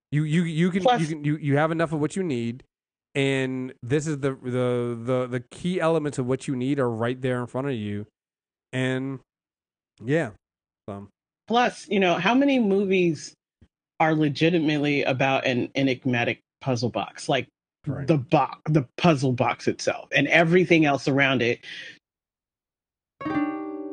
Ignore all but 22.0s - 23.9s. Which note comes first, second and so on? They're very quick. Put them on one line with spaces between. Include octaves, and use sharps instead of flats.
C#5 D#4 G4 D4